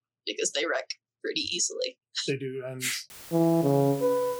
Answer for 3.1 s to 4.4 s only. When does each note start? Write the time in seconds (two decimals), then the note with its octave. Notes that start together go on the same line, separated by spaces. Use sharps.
3.32 E3
3.63 C#3
4.01 B4